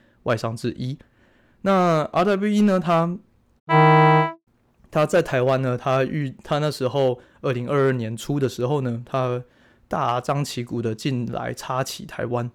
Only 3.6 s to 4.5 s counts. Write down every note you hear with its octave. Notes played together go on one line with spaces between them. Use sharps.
D#3 E4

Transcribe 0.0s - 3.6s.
外商之一。那 RWE 呢，它